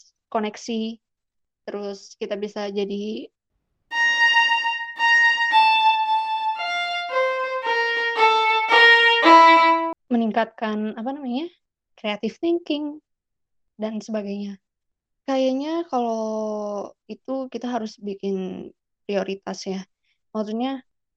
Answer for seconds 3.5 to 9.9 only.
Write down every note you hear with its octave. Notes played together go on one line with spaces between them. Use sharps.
A#5
A#5
A5
A5
F5
C5
A#4
A4
A#4
E4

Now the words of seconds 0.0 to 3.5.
koneksi terus kita bisa jadi